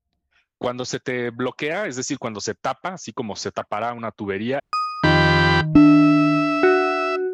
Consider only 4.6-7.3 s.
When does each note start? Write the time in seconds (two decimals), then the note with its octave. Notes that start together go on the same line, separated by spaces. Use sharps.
4.73 D#6
5.04 F2 D#3 G4 B5
5.75 D4 E5
6.63 F#4